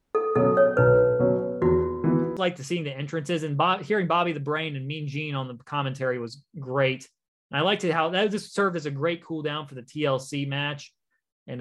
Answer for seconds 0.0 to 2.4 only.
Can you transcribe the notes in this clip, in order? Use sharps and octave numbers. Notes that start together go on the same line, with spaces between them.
A4
B2 F#3 C#4 A4
C#5
B1 B4
B2 F#3 C#4
E2 F#4
E3 B3 E4